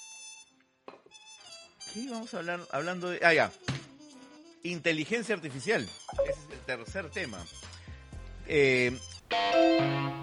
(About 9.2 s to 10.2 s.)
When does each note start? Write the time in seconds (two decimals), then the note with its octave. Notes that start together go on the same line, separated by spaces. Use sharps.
9.32 B4 F5
9.52 E4 C5 E5 F5
9.79 C#3